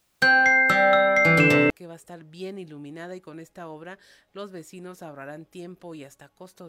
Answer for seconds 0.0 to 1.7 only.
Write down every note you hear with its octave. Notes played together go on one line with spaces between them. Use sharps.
C4 G6
C7
G3 E6
E6
C7
E3
D3 E7
C3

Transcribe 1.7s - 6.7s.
que va a estar bien iluminada y con esta obra, los vecinos ahorrarán tiempo y hasta costo